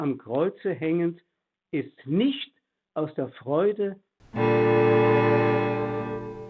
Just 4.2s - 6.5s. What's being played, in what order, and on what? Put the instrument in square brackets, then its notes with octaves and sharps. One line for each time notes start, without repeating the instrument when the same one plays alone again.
[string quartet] A#2 D3 G3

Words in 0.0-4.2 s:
am Kreuze hängend ist nicht aus der Freude